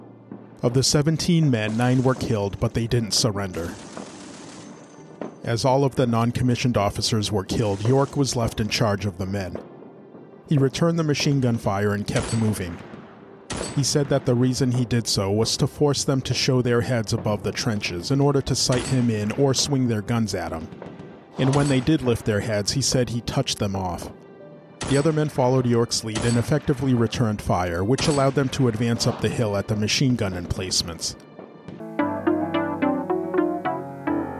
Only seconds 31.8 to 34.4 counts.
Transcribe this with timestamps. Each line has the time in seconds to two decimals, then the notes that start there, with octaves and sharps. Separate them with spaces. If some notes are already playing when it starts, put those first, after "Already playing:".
Already playing: E3 A3
31.99 G1 D4 E4
32.27 D#4 F4
32.41 E3
32.54 D4 E4
32.82 F#3 C4 D4
33.10 E4 F#4
33.23 F#3
33.34 F#4
33.38 D#4 F4
33.65 C#3 E4 F#4
34.07 F1 D4 E4